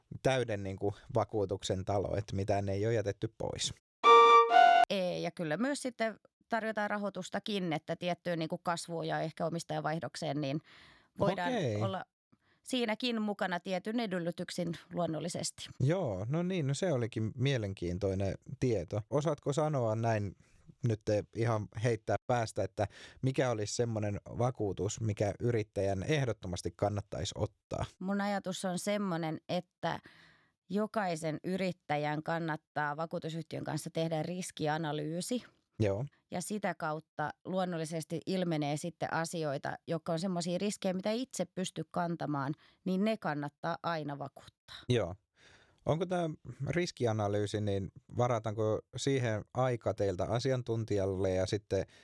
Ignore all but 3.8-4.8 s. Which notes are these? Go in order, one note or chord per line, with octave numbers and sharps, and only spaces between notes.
A#4 D6
F5 F#5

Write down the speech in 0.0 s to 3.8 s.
täyden niin kuin vakuutuksen talo, että mitään ei ole jätetty pois.